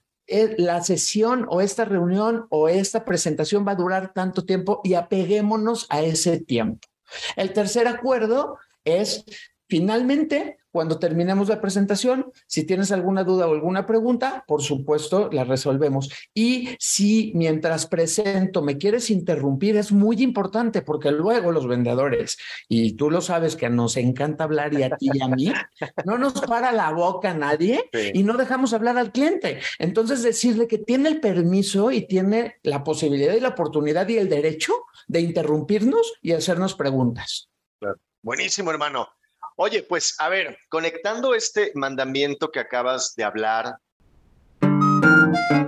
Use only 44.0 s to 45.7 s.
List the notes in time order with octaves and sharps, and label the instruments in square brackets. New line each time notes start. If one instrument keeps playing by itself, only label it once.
[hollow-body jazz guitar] D3 G3
[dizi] D#6
[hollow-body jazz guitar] F2 A2 D#3 [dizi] F6
[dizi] F5
[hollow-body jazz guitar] D3 C#4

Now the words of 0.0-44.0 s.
Eh, la sesión o esta reunión o esta presentación va a durar tanto tiempo y apeguémonos a ese tiempo. El tercer acuerdo es finalmente cuando terminemos la presentación, si tienes alguna duda o alguna pregunta, por supuesto, la resolvemos. Y si mientras presento me quieres interrumpir, es muy importante porque luego los vendedores, y tú lo sabes que nos encanta hablar y a ti y a mí, no nos para la boca nadie y no dejamos hablar al cliente. Entonces, decirle que tiene el permiso y tiene la posibilidad y la oportunidad y el derecho de interrumpirnos y hacernos preguntas. Buenísimo, hermano. Oye, pues a ver, conectando este mandamiento que acabas de hablar